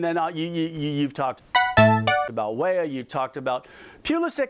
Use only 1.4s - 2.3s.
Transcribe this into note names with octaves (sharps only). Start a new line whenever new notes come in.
F#5 B5
A2 A3 E5 A5
D5 F#5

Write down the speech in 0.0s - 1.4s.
then uh, you, you, have talked